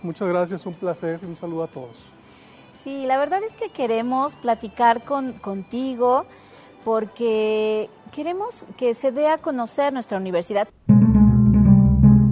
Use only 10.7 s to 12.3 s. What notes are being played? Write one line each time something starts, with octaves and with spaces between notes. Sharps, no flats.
B2 G#3
A3
C#2
G#3
B2
C#2
G#3
C3 G3
C#2
C3 G#3